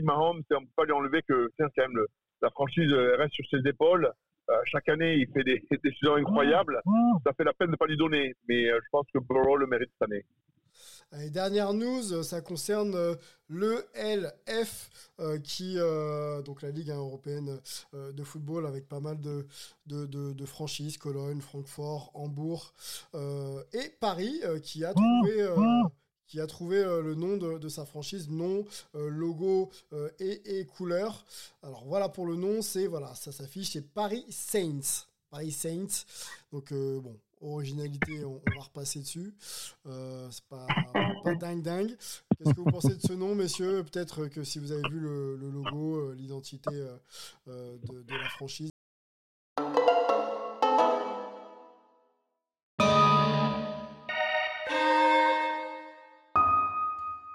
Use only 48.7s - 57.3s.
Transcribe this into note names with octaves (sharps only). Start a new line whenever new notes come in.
D3
B4 C5
F5
A3 C#5
C4 A4
G#3 B3 E4
D2 G#3 A3 D5 D#5 B5 D#6
D#5 F#5 A#5
D#4 C5 A5
D#6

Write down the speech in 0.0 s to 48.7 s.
Mahomes, on ne peut pas lui enlever que, tiens, quand même, la franchise reste sur ses épaules. Euh, chaque année, il fait des, des saisons incroyables. Ça fait la peine de ne pas lui donner. Mais euh, je pense que Burrow le mérite cette année. Dernière news, ça concerne euh, le LF, euh, qui, euh, donc la Ligue hein, européenne euh, de football, avec pas mal de, de, de- de franchises, Cologne, Francfort, Hambourg et Paris, qui a trouvé, euh, qui a trouvé euh, le nom de, sa franchise, nom, euh, logo euh, et, couleur. Alors voilà pour le nom, c'est voilà, ça s'affiche, c'est Paris Saints. Paris Saints. Donc bon, originalité, on, va repasser dessus. C'est pas, dingue dingue. Qu'est-ce que vous pensez de ce nom, messieurs? Peut-être que si vous avez vu le, logo, l'identité de, de la franchise,